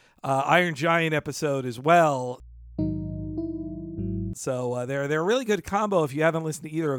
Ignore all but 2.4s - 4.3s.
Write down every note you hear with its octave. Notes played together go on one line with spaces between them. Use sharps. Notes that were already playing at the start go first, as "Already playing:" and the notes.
Already playing: A#1
A#1 G#2 D#3 F#3 D#4
E4
G#1 G#2 F#3